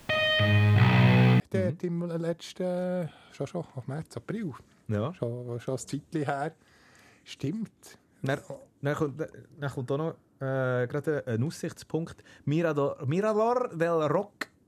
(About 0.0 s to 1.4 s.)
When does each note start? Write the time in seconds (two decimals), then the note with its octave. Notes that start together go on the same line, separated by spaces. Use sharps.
0.10 D#5
0.39 G#2
0.76 B1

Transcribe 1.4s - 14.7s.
Dort im letzten, äh, schon, schon, März, April. Ja. Schon, schon ein Zeitchen her. Stimmt. Dann, dann, kommt, dann kommt auch noch äh, gerade ein Aussichtspunkt. Mirador, Mirador del Rock